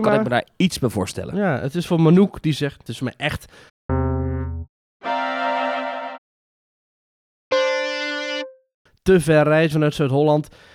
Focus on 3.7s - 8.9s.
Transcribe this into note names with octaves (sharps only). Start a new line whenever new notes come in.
E2 C3
C4 D5 E5 F5 G5 A#5
D4 C5